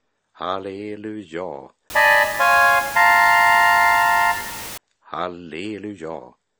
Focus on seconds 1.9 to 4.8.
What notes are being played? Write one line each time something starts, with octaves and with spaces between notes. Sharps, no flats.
D5 D#5 G#5 A5 B5
C#5 F5 G#5 C6
F5 A5 A#5 C6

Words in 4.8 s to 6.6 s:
halleluja,